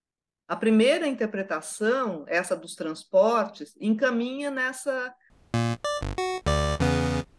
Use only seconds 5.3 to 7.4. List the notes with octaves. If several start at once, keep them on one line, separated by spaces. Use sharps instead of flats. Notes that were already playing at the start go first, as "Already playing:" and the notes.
A#2
D5
G1
F#4
D2 D5
E2 C#3 B3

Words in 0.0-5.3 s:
a primeira interpretação, essa dos transportes, encaminha nessa